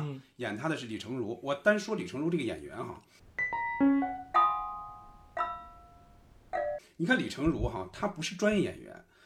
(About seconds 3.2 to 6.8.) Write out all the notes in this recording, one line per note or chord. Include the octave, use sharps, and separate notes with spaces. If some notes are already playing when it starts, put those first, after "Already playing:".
B6
A#5
C#4
F#5
F5 F#5 G#5 B5 C6 D#6
F5 B5 E6
D5 F5 F#5